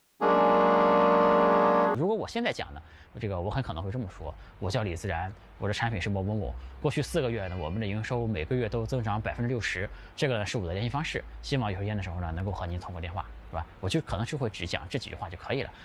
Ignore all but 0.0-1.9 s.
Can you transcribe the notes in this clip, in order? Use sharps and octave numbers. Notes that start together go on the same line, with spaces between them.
F#3 G#3 A#3 C#4 D4 G#4